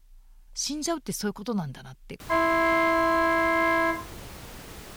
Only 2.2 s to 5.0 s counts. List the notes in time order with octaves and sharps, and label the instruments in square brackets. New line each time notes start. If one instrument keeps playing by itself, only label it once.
[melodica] E4 C6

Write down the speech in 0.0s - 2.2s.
死んじゃうってそういうことなんだなって。